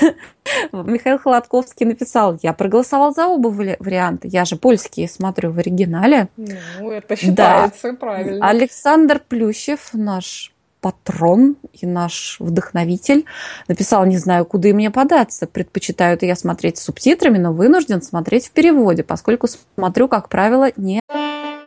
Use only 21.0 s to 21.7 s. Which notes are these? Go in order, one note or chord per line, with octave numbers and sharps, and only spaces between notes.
D4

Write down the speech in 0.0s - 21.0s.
Михаил Холодковский написал, я проголосовал за оба варианта. Я же польские смотрю в оригинале. Ну, это считается да. правильно. Александр Плющев, наш патрон и наш вдохновитель, написал, не знаю, куда и мне податься. Предпочитаю я смотреть с субтитрами, но вынужден смотреть в переводе, поскольку смотрю, как правило, не